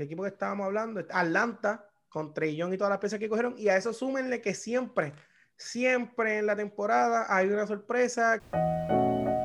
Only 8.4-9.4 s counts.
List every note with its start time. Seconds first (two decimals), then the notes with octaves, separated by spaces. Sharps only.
8.53 E2 D#5 F#5
8.89 B2 A3 C#4 D#5 F#5
9.26 D#5 F#5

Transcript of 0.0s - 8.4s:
equipo que estábamos hablando, Atlanta, con Trillón y todas las piezas que cogieron, y a eso súmenle que siempre, siempre en la temporada hay una sorpresa